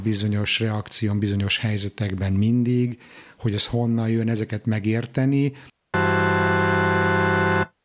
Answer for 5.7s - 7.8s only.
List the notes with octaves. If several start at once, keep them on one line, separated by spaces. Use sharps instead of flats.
G2 E3 F#4 C5 A5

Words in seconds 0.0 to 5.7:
bizonyos reakció bizonyos helyzetekben mindig, hogy ez honnan jön, ezeket megérteni,